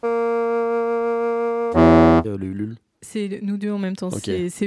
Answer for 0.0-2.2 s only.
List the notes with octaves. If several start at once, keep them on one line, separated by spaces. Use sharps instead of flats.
A#3
E2 F#3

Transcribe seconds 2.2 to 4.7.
le Ulule? C'est nous deux en même temps. C'est